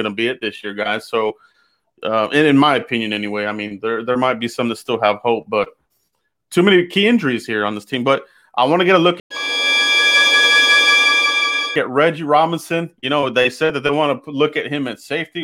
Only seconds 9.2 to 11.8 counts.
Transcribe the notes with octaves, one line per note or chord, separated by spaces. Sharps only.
D6 G#6